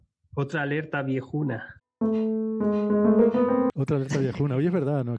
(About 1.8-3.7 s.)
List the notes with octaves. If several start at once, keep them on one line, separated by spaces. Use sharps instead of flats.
A3
G#3
G#3
A3
A#3
B3
C4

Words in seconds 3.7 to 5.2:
Otra alerta viejuna. Oye, es verdad, ¿no?